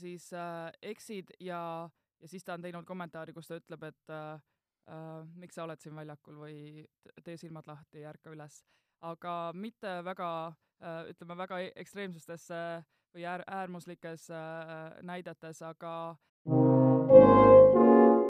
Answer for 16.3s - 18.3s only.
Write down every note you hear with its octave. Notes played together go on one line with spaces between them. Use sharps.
C3 D#3
G#1 A#3 C#4 C5
A#3 C#4 F4 F#4 G#4 B4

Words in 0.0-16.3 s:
siis eksid ja, ja siis ta on teinud kommentaari, kus ta ütleb, et äh, miks sa oled siin väljakul või tee silmad lahti ärka üles. aga mitte väga äh, ütleme, väga e-, ekstreemsustesse või äär, äärmuslikes äh, näidetes, aga